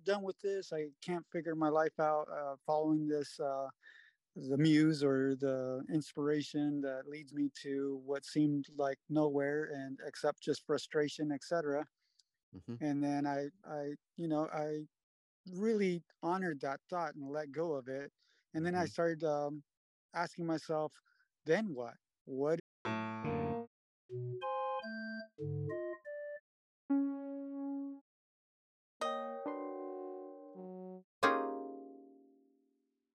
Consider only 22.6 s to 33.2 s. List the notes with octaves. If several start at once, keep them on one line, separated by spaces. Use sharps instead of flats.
A2
F#2 D3 A#3
B2
C5 G#5 C6
A3 G6
G#2 D3
F4 D#5
D5
C#4
A#3 A#4 C#5 D#5 G5
D4 F#4 B4 C6
F#3
A#3 C#4 D#4 F4 G4 G#4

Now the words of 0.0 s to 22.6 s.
done with this. I can't figure my life out uh, following this, uh, the muse or the inspiration that leads me to what seemed like nowhere and except just frustration, etc. Mm-hmm. And then I, I, you know, I really honored that thought and let go of it. And then mm-hmm. I started um, asking myself, then what? What